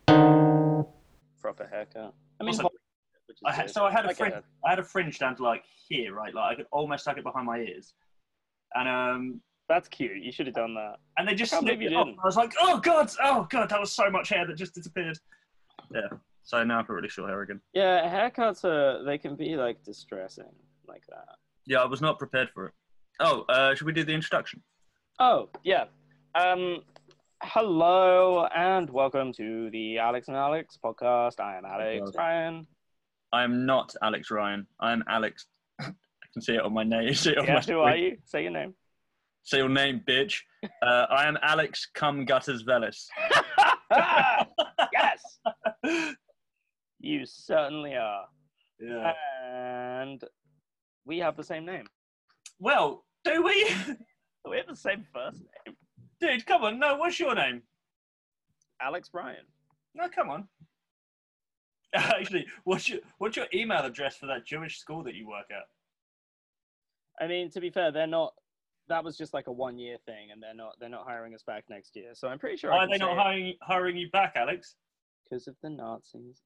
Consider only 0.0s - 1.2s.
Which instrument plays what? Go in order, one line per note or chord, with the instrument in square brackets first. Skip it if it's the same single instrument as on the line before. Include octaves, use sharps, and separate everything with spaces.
[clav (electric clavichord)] D3 D#3 D#4 C5 F#5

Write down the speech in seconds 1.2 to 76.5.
proper haircut. I mean, Also, hot- which is I had, so I had a fringe. I had a fringe down to like here, right? Like I could almost tuck it behind my ears, and um, That's cute. You should have done that. and they just snipped it off. I was like, oh god, oh god, that was so much hair that just disappeared. Yeah. So now I've got really short hair again. Yeah, haircuts are they can be like distressing like that. Yeah, I was not prepared for it. Oh, uh, should we do the introduction? Oh, yeah. Um, hello and welcome to the Alex and Alex podcast. I am Alex God. I am not Alex Ryan. I am Alex. I can see it on my name. See it on Yeah, my who screen. are you? Say your name. Say your name, bitch. Uh, I am Alex Cum Gutters Velis. yes, you certainly are. Yeah. And we have the same name. Well, do we? We have the same first name. Dude, come on. No, what's your name? Alex Bryan. No, come on. Actually, what's your what's your email address for that Jewish school that you work at? I mean, to be fair, they're not. That was just like a one-year thing, and they're not. They're not hiring us back next year. So I'm pretty sure. Why are they not hiring hiring you back, Alex? Because of the Nazis.